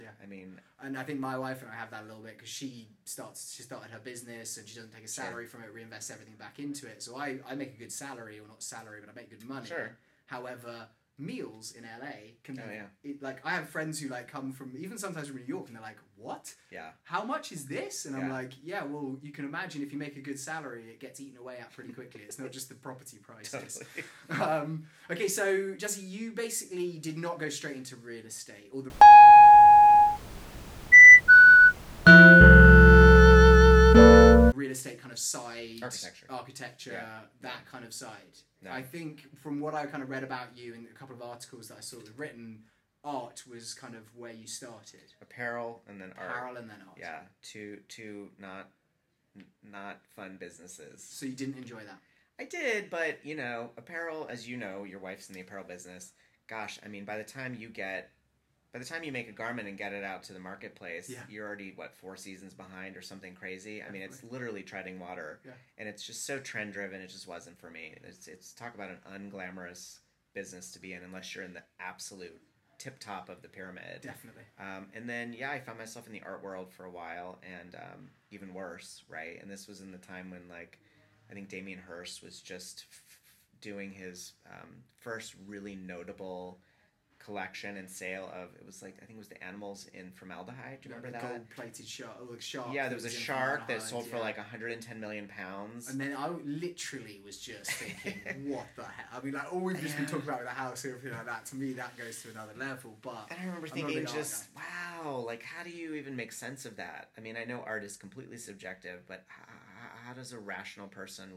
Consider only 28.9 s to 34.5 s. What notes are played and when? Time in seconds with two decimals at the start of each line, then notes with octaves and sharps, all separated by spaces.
29.01 G#5
30.92 B6
31.28 F#6
32.07 F3 E4 F#6
32.41 C2 A4
33.95 A#3 A4 B4 D5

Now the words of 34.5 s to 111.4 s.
real estate kind of side, Architecture. architecture, Yeah. that kind of side. No. I think from what I kind of read about you in a couple of articles that I saw that was written, art was kind of where you started. Apparel and then art. Apparel and then art. Yeah. Two two not n- not fun businesses. So you didn't enjoy that. I did, but you know, apparel, as you know, your wife's in the apparel business. Gosh, I mean, by the time you get, by the time you make a garment and get it out to the marketplace, Yeah. you're already what four seasons behind or something crazy. I mean, it's literally treading water, Yeah. and it's just so trend driven. It just wasn't for me. It's it's talk about an unglamorous business to be in unless you're in the absolute tip top of the pyramid. Definitely. Um, and then yeah, I found myself in the art world for a while, and um, even worse, right? And this was in the time when like I think Damien Hirst was just f- doing his um, first really notable collection and sale of it was like I think it was the animals in formaldehyde. Do you remember the that? gold-plated shark, oh, or the shark. Yeah, there was a shark that sold for yeah. like 110 million pounds. And then I literally was just thinking, what the hell? I mean, like all we've just been talking about with the house and everything like that. To me, that goes to another level. But And I remember I'm not a thinking, just wow, like how do you even make sense of that? I mean, I know art is completely subjective, but how, how does a rational person